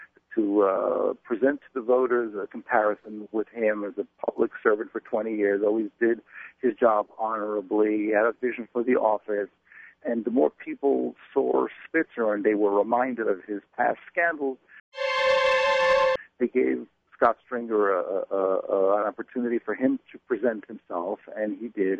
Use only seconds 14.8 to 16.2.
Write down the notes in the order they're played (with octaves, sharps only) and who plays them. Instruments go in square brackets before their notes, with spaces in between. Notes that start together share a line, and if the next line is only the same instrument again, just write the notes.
[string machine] C5 C#5 A5 C6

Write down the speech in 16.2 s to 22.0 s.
they gave Scott Stringer a, a, a, an opportunity for him to present himself, and he did.